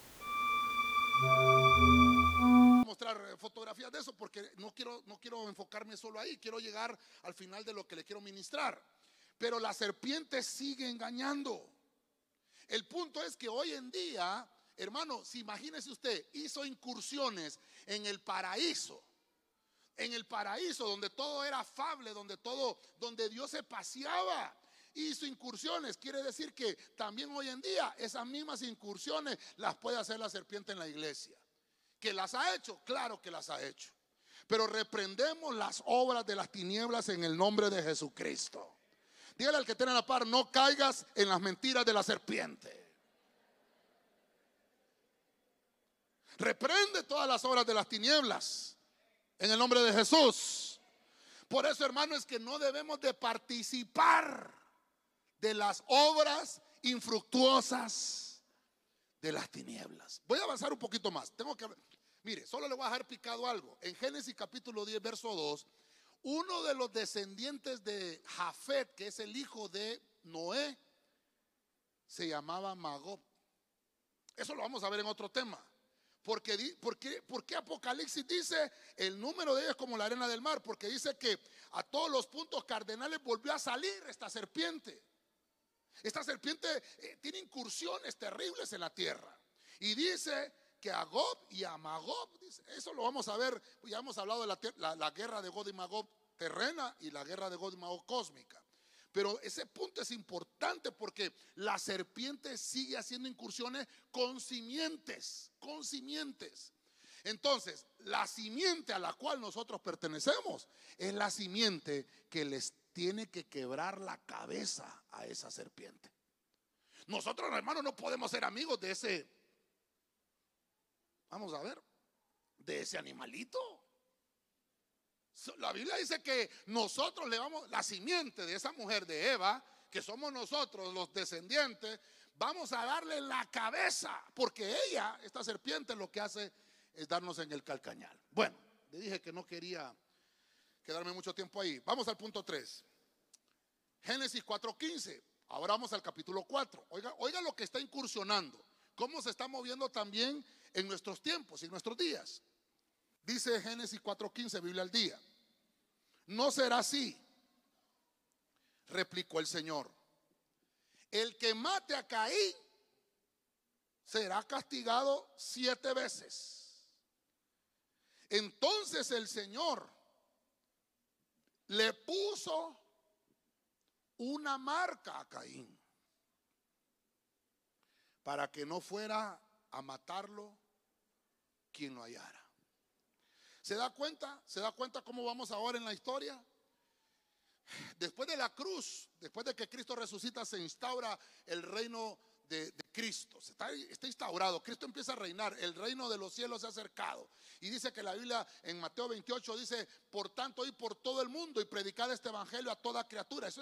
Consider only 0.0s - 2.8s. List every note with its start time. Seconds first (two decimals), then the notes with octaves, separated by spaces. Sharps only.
0.24 D6
1.15 C3
1.67 E2
2.33 B3